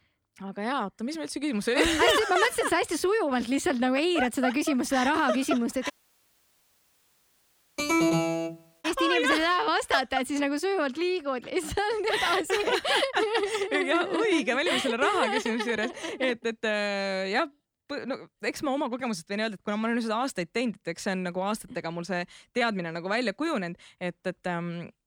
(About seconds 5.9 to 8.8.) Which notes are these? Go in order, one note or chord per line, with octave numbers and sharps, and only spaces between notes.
D4
E4
E3
E3